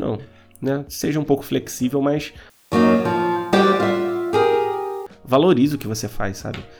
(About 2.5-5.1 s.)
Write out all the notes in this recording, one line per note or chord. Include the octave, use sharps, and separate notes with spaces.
F#2 F#3 A#3 D#4
F3
G3 F#4 G4 C5 D5
F4 E5
G4 G#4 A#4